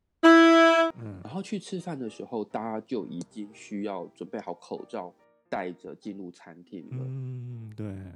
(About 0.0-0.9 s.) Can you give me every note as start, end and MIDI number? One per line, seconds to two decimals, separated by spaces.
0.24 0.84 64